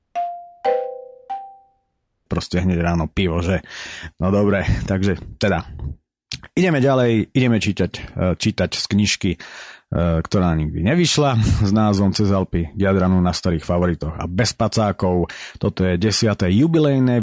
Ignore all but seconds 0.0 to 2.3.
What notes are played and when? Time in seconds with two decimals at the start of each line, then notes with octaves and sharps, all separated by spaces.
0.15 F5
0.65 B4 C5 D#5 G5
1.30 G5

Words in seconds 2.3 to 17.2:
proste hneď ráno pivo, že? No dobre, takže teda. Ideme ďalej, ideme čítať, e, čítať z knižky, e, ktorá nikdy nevyšla s názvom Cez Alpy Jadranu na starých favoritoch a bez pacákov. Toto je desiaté jubilejné